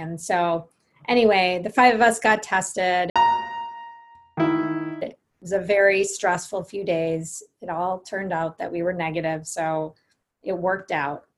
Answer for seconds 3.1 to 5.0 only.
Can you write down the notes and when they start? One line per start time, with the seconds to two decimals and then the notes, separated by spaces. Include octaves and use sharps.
3.16 A#5
4.37 D#3 E4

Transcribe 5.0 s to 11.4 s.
It was a very stressful few days. It all turned out that we were negative. So, it worked out.